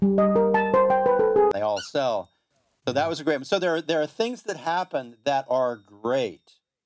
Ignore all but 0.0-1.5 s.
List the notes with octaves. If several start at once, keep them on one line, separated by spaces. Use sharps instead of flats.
G3
D#5
A#4
A5
C5
G5
B4
A4
G#4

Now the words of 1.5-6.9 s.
They all sell. So that was a great. So there are there are things that happen that are great